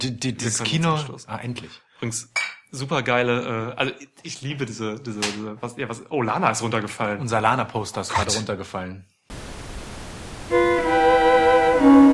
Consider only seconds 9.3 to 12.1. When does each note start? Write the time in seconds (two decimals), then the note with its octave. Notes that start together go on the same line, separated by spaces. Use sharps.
10.51 F4 B4
10.84 E4 G5
11.76 B2 C#4 D#4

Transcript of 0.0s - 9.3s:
Die, die, können Kino. Ah, endlich. Übrigens, super geile, äh, also ich- liebe diese, diese, diese was, ja, was, oh, Lana ist runtergefallen. Unser Lana-Poster ist gerade runtergefallen.